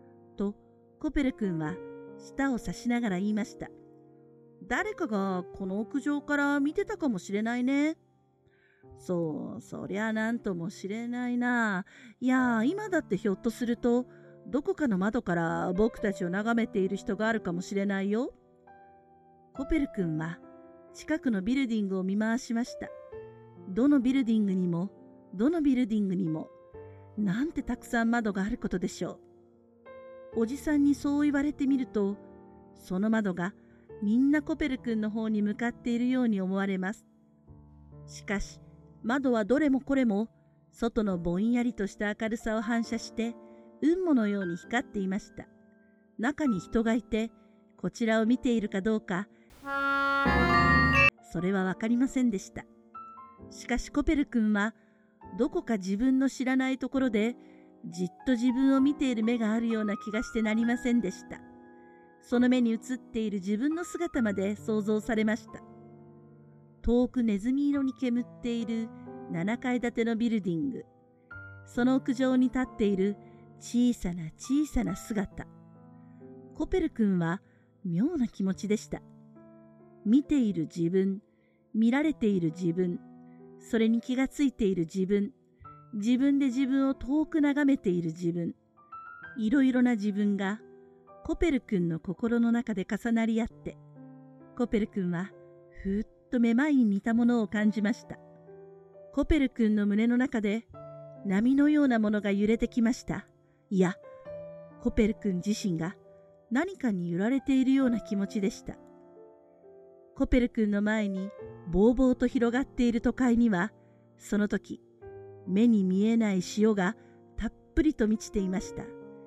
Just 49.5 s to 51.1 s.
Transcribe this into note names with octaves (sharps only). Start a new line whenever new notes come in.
C#4
C#2 F#3 B3 F4
D#2 C3 D6 A#6
C#5 D7 E7 F7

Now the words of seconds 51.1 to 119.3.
それはわかりませんでした。しかしコペル君は、どこか自分の知らないところで、じっと自分を見ている目があるような気がしてなりませんでした。その目に映っている自分の姿まで想像されました。遠くネズミ色に煙っている 7階建てのビルディング。その屋上に立っている小さな小さな姿。コペル君は妙な気持ちでした。見ている自分、見られている自分、それに気がついている自分、自分で自分を遠く眺めている自分、いろいろな自分がコペル君の心の中で重なり合って、コペル君はふーっとめまいに似たものを感じました。コペル君の胸の中で波のようなものが揺れてきました。いや、コペル君自身が何かに揺られているような気持ちでした。コペル君の前にぼうぼうと広がっている都会には、その時、目に見えない潮がたっぷりと満ちていました。